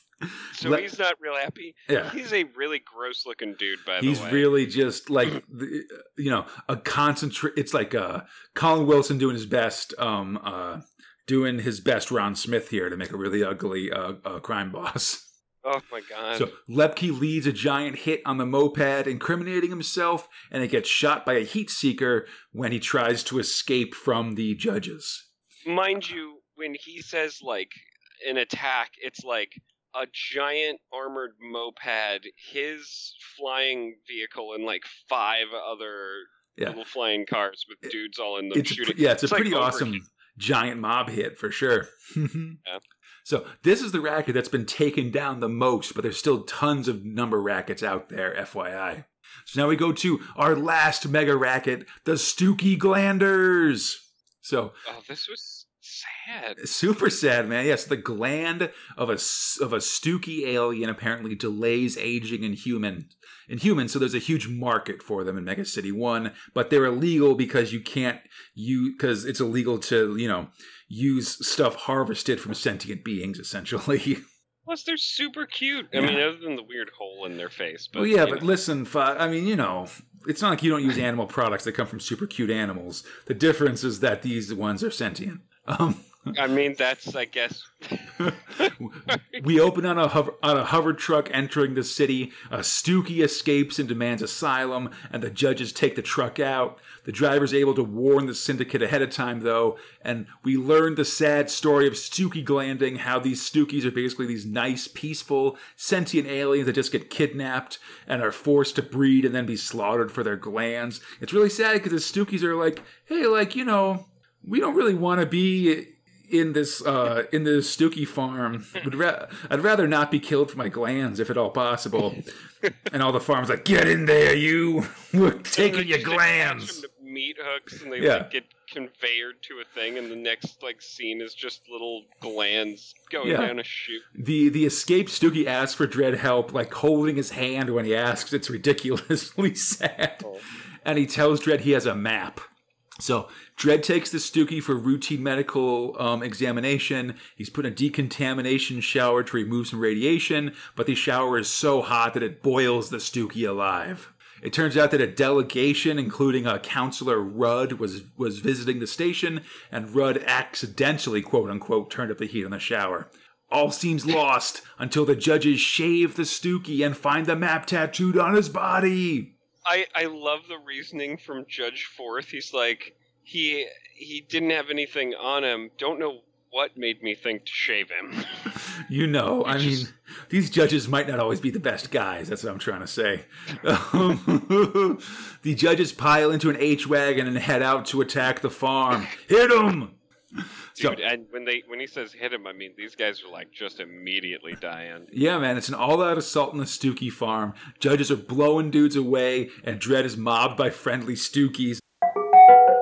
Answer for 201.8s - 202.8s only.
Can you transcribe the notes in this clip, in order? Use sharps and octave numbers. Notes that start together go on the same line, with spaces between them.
F5
G#4
F#5
B4
C5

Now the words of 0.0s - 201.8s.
So Let- he's not real happy. yeah. He's a really gross looking dude, by He's the way. He's really just like the, you know a concentrate. It's like uh, Colin Wilson doing his best, um, uh, doing his best Ron Smith here to make a really ugly uh, uh, crime boss. oh my god. So Lepke leads a giant hit on the moped, incriminating himself, and it gets shot by a heat seeker when he tries to escape from the judges. Mind you, when he says like an attack, it's like a giant armored moped, his flying vehicle, and like five other Yeah. little flying cars with dudes all in them It's a, shooting. pre- yeah, it's, a like pretty awesome giant mob hit for sure. So this is the racket that's been taken down the most, but there's still tons of number rackets out there, FYI. So now we go to our last mega racket, the Stooky Glanders. So Oh, this was sad. super sad, man. Yes, the gland of a of a Stooky alien apparently delays aging in human in humans. So there's a huge market for them in Mega City One, but they're illegal because you can't you because it's illegal to you know use stuff harvested from sentient beings, essentially. Plus, they're super cute. I Yeah. mean, other than the weird hole in their face. But well, yeah, but know. listen, I mean, you know, it's not like you don't use animal products that come from super cute animals. The difference is that these ones are sentient. Um, I mean, that's I guess. we open on a hover, on a hover truck entering the city. A Stooky escapes and demands asylum, and the judges take the truck out. The driver's able to warn the syndicate ahead of time, though, and we learn the sad story of Stooky Glanding, how these Stookies are basically these nice, peaceful, sentient aliens that just get kidnapped and are forced to breed and then be slaughtered for their glands. It's really sad because the Stookies are like, hey, like, you know, we don't really want to be in this uh, in this Stooky farm. Would ra- I'd rather not be killed for my glands if at all possible. and all the farms like, get in there, you. We're taking your glands. meat hooks, and they Yeah. like, get conveyed to a thing, and the next like scene is just little glands going Yeah. down a chute. The the escaped Stooky asks for Dredd help, like holding his hand when he asks. It's ridiculously sad. Oh. And he tells Dredd he has a map. So Dredd takes the Stooky for routine medical um, examination. He's put in a decontamination shower to remove some radiation, but the shower is so hot that it boils the Stooky alive. It turns out that a delegation, including a counselor Rudd, was was visiting the station, and Rudd accidentally, quote unquote, turned up the heat on the shower. All seems lost until the judges shave the Stooky and find the map tattooed on his body. I I love the reasoning from Judge Forth. He's like he he didn't have anything on him. Don't know what made me think to shave him. You know, I mean, these judges might not always be the best guys. That's what I'm trying to say. Um, the judges pile into an H wagon and head out to attack the farm. Hit them! So- Dude, and when they when he says hit him, I mean these guys are like just immediately dying. Yeah, man, it's an all-out assault on the Stooky farm. Judges are blowing dudes away, and Dredd is mobbed by friendly Stookies.